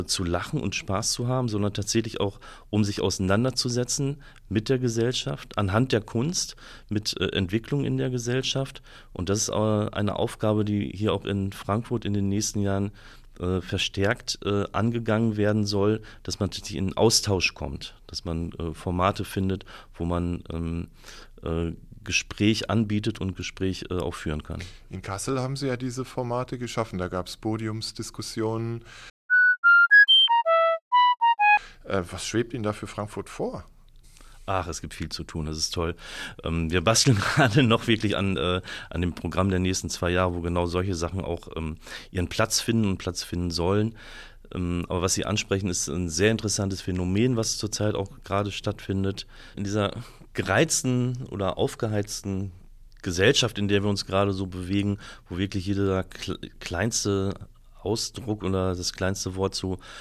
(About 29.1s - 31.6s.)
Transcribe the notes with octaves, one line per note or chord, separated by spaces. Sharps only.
F#6
F6
G#6
G7
A#5
E5
B5
A#5
G#5